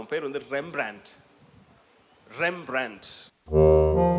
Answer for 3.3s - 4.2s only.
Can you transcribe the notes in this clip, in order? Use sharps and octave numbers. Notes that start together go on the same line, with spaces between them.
D#2
F3